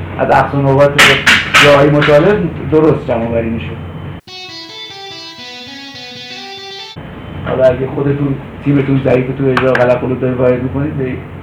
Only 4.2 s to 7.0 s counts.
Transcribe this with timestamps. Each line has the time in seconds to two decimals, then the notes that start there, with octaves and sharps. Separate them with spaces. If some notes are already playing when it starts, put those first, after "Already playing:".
4.28 F#4
4.49 E4
4.70 A4
4.90 G4
5.11 E4
5.39 B3
5.67 C#4
5.95 B3
6.16 B3
6.30 F#4
6.36 G4
6.58 G4
6.71 G4
6.78 A4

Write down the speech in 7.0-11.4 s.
حالا اگه خودتون تیمتون ضعیف تو اجرا غلط رو داره وارد می‌کنید به